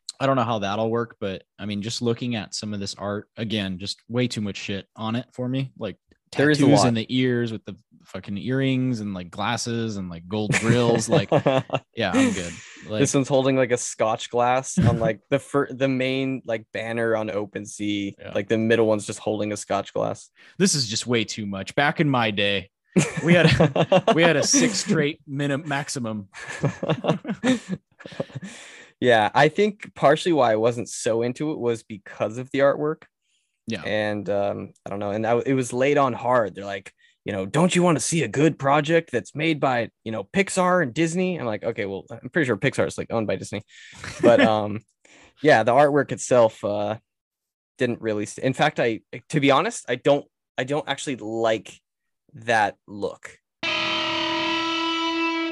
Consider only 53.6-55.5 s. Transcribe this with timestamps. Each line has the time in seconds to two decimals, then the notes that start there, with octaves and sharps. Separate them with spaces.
53.64 E4 D#5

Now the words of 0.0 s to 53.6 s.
I don't know how that'll work, but I mean, just looking at some of this art again, just way too much shit on it for me. Like tattoos there is in the ears with the fucking earrings and like glasses and like gold grills. like, yeah, I'm good. Like, this one's holding like a scotch glass on like the fir- the main like banner on OpenSea. Yeah. Like the middle one's just holding a scotch glass. This is just way too much. Back in my day, we had a, we had a six straight minute maximum. Yeah, I think partially why I wasn't so into it was because of the artwork. Yeah. And um, I don't know. And I, it was laid on hard. They're like, you know, don't you want to see a good project that's made by, you know, Pixar and Disney? I'm like, okay, well, I'm pretty sure Pixar is like owned by Disney. But um, yeah, the artwork itself uh, didn't really. St- In fact, I, to be honest, I don't, I don't actually like that look.